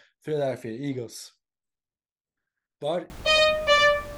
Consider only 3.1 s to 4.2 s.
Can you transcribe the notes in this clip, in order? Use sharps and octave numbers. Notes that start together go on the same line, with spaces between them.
D#5
D5